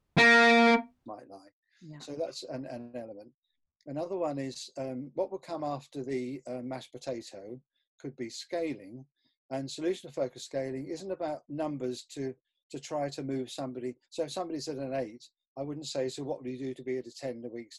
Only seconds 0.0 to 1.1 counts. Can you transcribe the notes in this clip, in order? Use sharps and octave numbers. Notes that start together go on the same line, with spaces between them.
A#3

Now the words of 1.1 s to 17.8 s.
might lie. Yeah. So, that's an, an element. Another one is um, what will come after the uh, mashed potato could be scaling. And solution focused scaling isn't about numbers to, to try to move somebody. So if somebody's at an eight, I wouldn't say, so what will you do to be at a 10 in a week's